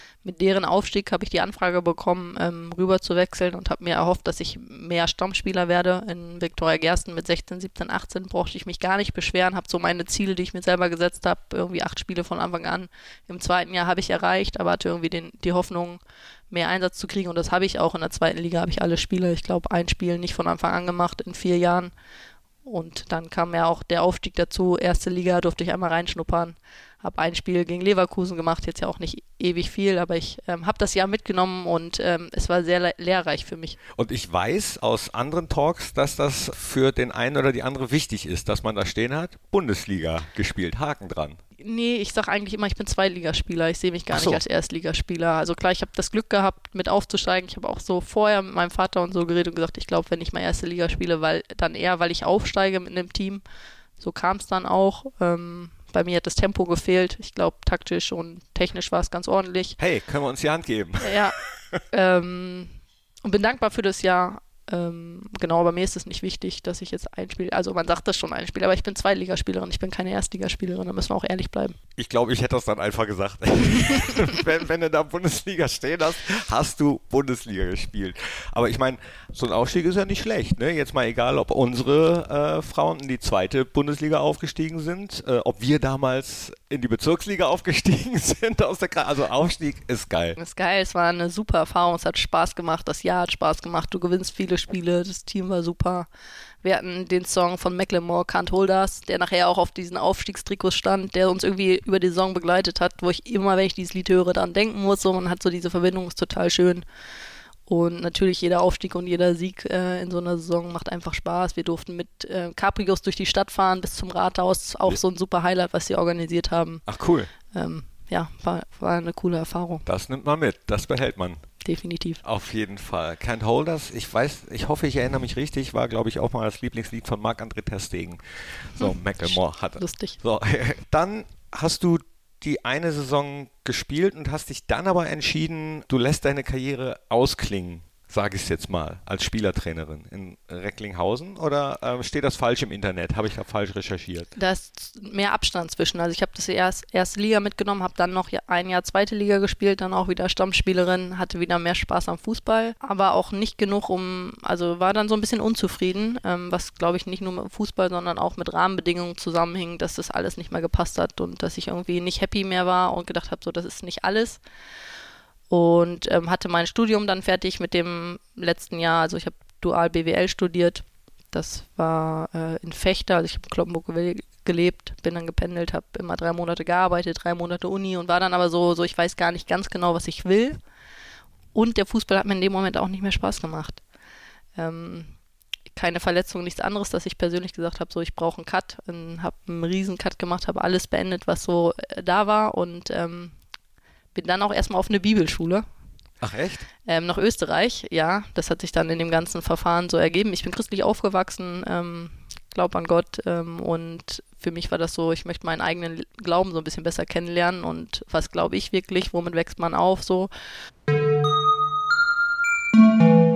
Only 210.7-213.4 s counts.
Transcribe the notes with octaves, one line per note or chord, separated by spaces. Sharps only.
D3
D#6
F6
D7
A3
E3